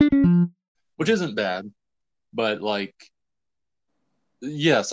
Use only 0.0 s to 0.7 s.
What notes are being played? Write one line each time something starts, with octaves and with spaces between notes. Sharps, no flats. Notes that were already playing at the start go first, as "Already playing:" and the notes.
D4
C#4
F3